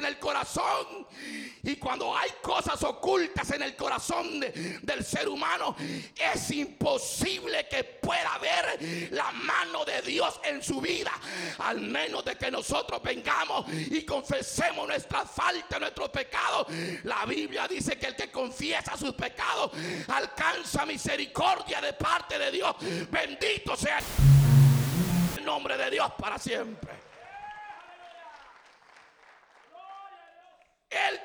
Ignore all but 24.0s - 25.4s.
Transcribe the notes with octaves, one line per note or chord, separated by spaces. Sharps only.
C#3
A#2
F#3
F3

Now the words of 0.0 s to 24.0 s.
el corazón. Y cuando hay cosas ocultas en el corazón del ser humano, es imposible que pueda ver la mano de Dios en su vida. Al menos de que nosotros vengamos y confesemos nuestra falta, nuestro pecado. La Biblia dice que el que confiesa sus pecados alcanza misericordia de parte de Dios. Bendito sea